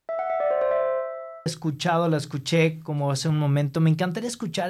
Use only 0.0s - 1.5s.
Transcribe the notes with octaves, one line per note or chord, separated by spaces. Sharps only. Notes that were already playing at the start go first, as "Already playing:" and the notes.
E5
F#5
E5
D5
C5
C5
E5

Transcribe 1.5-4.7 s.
escuchado, la escuché como hace un momento. Me encantaría escuchar